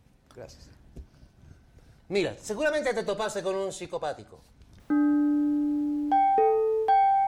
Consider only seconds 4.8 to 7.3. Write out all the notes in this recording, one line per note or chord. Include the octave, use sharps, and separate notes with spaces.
D4
G5
A4
G5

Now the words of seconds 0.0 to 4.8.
Gracias. Mira, seguramente te topaste con un psicopático.